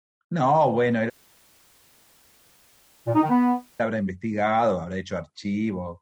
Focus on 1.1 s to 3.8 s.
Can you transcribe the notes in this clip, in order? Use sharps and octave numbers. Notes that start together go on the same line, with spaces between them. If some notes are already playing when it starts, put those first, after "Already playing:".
A#2
D#4
D#3
B3